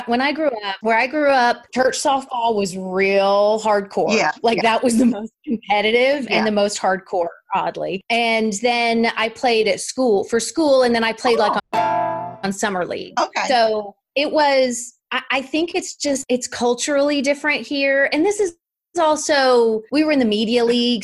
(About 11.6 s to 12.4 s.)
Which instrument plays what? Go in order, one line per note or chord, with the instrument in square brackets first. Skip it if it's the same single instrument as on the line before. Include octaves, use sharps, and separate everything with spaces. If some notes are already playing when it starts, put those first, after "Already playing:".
[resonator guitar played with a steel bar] F2 B2 F5 [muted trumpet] E4 [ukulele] A5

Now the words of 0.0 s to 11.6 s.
when I grew up, where I grew up, church softball was real hardcore. Yeah, Like yeah. that was the most competitive Yeah. and the most hardcore, oddly. And then I played at school for school, and then I played like Oh.